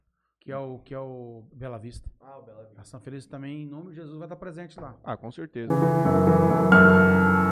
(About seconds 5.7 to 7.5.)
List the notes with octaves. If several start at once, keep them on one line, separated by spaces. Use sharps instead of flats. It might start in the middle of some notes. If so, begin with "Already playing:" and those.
Already playing: C#3 E3
E3
F#2
E3
F#2
F#2 F6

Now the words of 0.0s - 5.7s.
Que é o, que é o Bela Vista. Ah, o Bela Vista. A São Feliz também, em nome de Jesus, vai estar presente lá. Ah, com certeza.